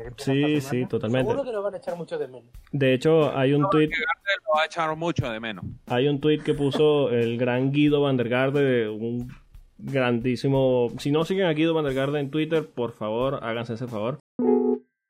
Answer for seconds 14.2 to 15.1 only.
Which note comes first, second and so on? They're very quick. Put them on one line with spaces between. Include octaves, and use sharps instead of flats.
B3 A4 F#4 G#4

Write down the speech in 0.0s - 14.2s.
que Sí, sí, totalmente. Seguro que lo van a echar mucho de menos. De hecho, hay un tweet, Que Gardner lo va a echar mucho de menos. hay un tweet que puso el gran Guido Van der Garde, un grandísimo. Si no siguen a Guido Van der Garde en Twitter, por favor, háganse ese favor.